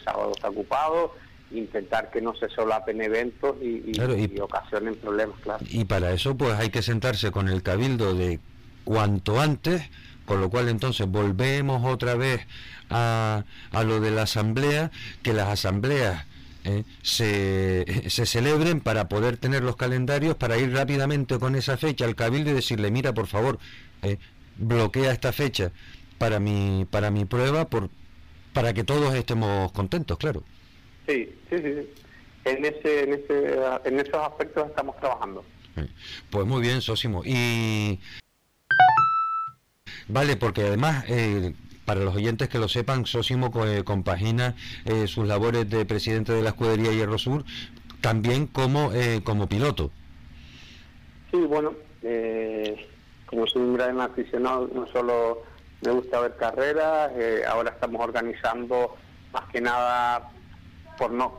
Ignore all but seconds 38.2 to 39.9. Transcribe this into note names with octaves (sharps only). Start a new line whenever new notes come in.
G6
F#5
A5
E6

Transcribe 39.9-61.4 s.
vale, porque además eh, para los oyentes que lo sepan, Sosimo compagina eh, sus labores de presidente de la escudería Hierro Sur también como, eh, como piloto. Sí, bueno, como soy un gran aficionado, no solo me gusta ver carreras, ahora estamos organizando más que nada por no